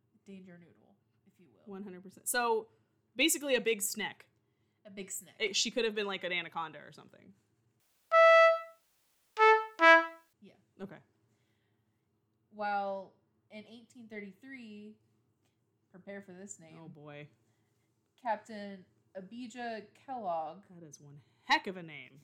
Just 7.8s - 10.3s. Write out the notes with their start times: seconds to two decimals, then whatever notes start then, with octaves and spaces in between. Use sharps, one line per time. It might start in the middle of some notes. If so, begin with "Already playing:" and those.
8.13 E5
9.39 A4
9.81 E4